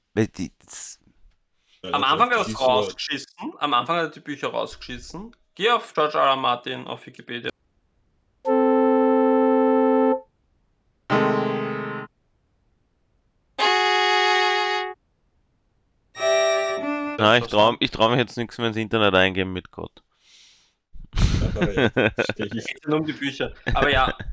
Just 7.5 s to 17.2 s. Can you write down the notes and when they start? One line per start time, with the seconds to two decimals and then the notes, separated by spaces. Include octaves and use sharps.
8.47 C4 A4
11.10 C3 D#3 G#3 A3
13.58 F#4 G#4
16.16 G4 D5 E5 A#6
16.79 D4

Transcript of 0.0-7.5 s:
das- Am Anfang hat er es rausgeschissen. Am Anfang hat er die Bücher rausgeschissen. Geh auf George R. R. Martin auf Wikipedia.